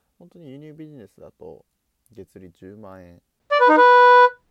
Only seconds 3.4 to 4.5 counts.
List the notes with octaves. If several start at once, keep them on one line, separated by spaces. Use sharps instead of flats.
D5
B4
D#4
B4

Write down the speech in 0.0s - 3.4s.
本当に輸入ビジネスだと 月利10万円